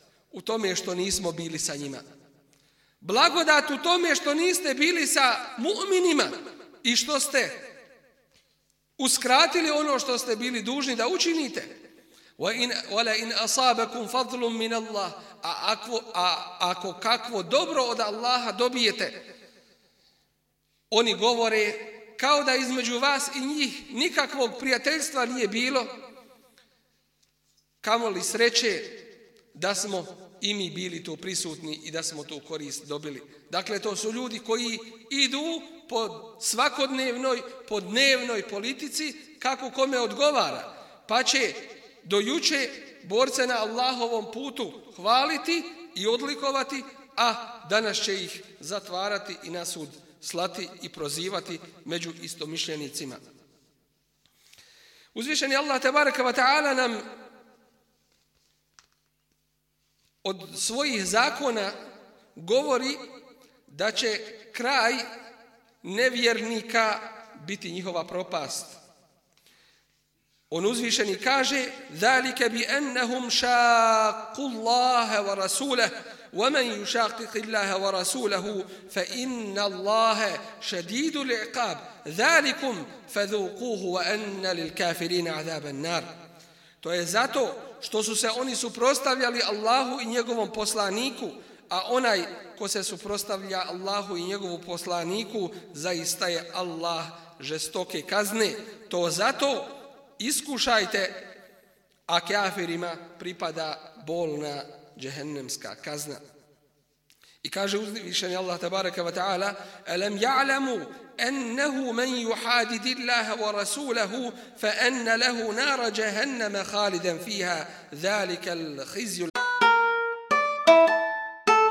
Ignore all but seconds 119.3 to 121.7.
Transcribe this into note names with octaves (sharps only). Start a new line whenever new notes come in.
B4
A#4
D5
E4
A5
A4